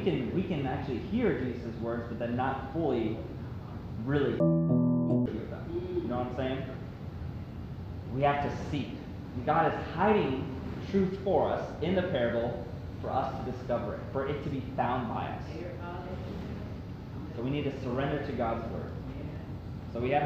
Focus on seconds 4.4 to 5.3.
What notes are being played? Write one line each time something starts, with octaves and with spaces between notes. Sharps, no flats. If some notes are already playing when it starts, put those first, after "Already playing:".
Already playing: E2 D5
B2
B2